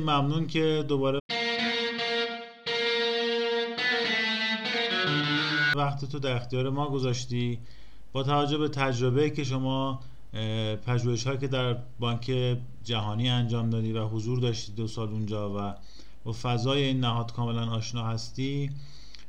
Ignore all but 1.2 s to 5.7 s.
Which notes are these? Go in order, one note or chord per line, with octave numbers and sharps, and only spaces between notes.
A#3
B3
A#3
A#3
A#3
B3
A#3
A3
B3
A#3
F#3
D3
D3
D#3
D3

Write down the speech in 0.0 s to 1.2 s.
ممنون که دوباره